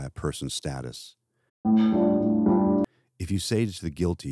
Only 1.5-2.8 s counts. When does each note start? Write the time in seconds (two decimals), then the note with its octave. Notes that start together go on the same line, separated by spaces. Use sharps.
1.65 A2
1.92 G3 D4 F4
2.19 A2
2.46 G3 D4 F4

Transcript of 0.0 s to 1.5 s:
a person's status.